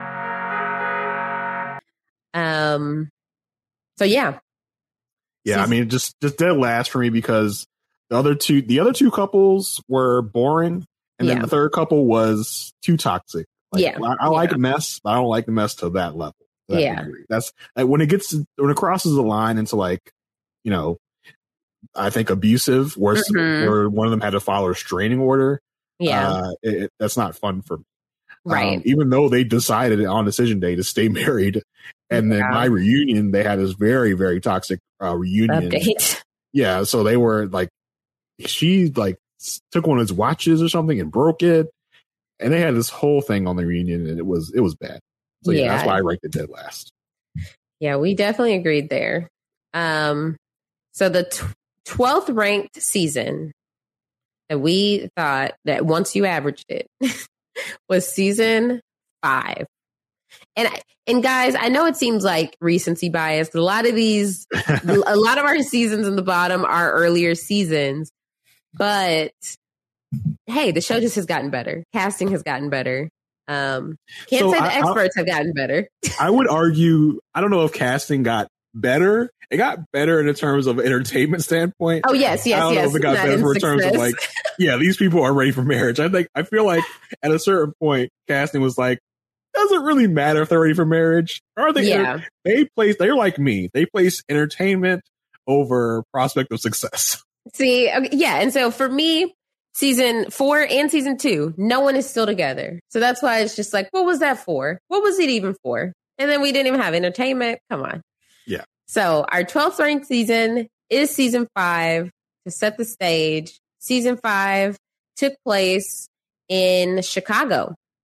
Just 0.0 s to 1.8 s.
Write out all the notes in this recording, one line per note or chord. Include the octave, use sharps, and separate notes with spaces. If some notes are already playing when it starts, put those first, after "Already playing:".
Already playing: C#3 F#3 A#3
A#4
G#4 B4
G#4 B4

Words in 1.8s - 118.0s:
Um, so yeah, Yeah, I mean, just just dead last for me because the other two the other two couples were boring, And then Yeah. the third couple was too toxic. Like, Yeah. I, I like Yeah. mess, but I don't like the mess to that level. That Yeah. degree. That's when it gets when it crosses the line into like, you know, I think abusive, where Mhm. where one of them had to follow a restraining order. Yeah. uh, it, it- that's not fun for me. right. Um, even though they decided on decision day to stay married, and then Yeah. my reunion, they had this very very toxic uh, reunion. Update. Yeah, so they were like, she like took one of his watches or something and broke it, and they had this whole thing on the reunion, and it was it was bad. So yeah, that's why I ranked it dead last. Yeah, we definitely agreed there. Um, so the tw- 12th ranked season that we thought that once you averaged it was season five. And, I- and guys, I know it seems like recency bias. 'cause A lot of these, a lot of our seasons in the bottom are earlier seasons, but hey, the show just has gotten better. Casting has gotten better. Um, can't So say the I- experts have gotten better. I would argue, I don't know if casting got better. It got better in terms of entertainment standpoint. Oh yes, yes, I don't yes. know if it got Not better in for in terms of like, yeah, these people are ready for marriage. I think I feel like at a certain point, casting was like, doesn't really matter if they're ready for marriage. Are they? Yeah. They place. They're like me. They place entertainment over prospect of success. See, okay, yeah, and so for me, season four and season two, no one is still together. So that's why it's just like, what was that for? What was it even for? And then we didn't even have entertainment. Come on. Yeah. So our 12th ranked season is season five to set the stage. Season five took place in Chicago.